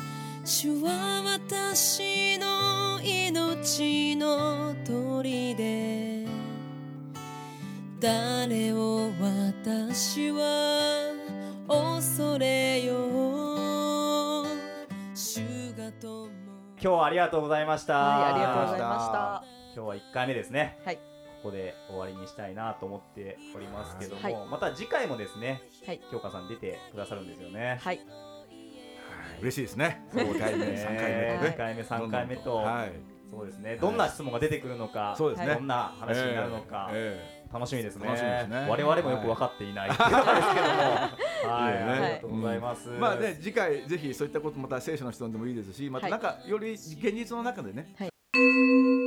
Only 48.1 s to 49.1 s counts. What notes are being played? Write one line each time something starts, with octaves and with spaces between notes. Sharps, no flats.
C4 B4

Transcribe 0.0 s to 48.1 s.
主は私の命の砦誰を私は恐れよう主が共今日はありがとうございました。はいありがとうございました今日は1回目ですね。はいここで終わりにしたいなと思っておりますけども、はい。また次回もですねはい。京香さん出てくださるんですよね。はい。はい。嬉しいですね。5回目ね。3回目とね。2回目3回目と、はい。そうですね。どんな質問が出てくるのか、そうですね。どんな話になるのか、え楽しみですね。楽しみですね。我々もよく分かっていないっていうところですけどもはい、ありがとうございます、まあね次回ぜひそういったことまた聖書の質問でもいいですしまたなんかより現実の中でね、はい。